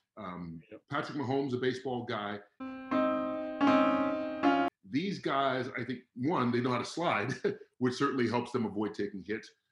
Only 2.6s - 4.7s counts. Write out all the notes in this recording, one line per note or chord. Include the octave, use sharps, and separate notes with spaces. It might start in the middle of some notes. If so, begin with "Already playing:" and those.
Already playing: C4
C4 D#4
C#4
C4 D#4
C#4 F4